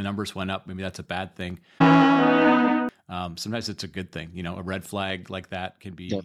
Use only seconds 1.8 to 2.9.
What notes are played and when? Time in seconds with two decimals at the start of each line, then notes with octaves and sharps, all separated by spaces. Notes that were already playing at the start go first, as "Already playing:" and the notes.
Already playing: E3 C#4
2.15 B3 D#4